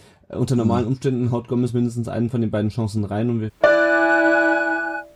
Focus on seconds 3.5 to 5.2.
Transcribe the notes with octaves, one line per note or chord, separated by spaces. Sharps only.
E4 D5 G#5 F#6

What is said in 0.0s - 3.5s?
Äh, unter normalen Umständen haut Gomez mindestens einen von den beiden Chancen rein und wir